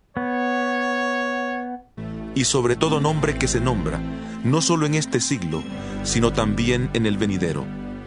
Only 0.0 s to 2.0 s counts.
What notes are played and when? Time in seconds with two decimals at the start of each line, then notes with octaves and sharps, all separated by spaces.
0.17 B3 C#5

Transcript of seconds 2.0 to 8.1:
y sobre todo nombre que se nombra, no solo en este siglo, sino también en el venidero.